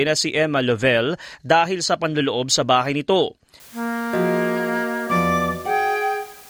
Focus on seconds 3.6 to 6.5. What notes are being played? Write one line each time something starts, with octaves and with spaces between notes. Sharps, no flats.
A#3
F3 G#3 F#4 D#5
E2 F3 B3 D5 D6
G#4 F#5 G5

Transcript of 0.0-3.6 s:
na si Emma Lovell dahil sa panloloob sa bahay nito.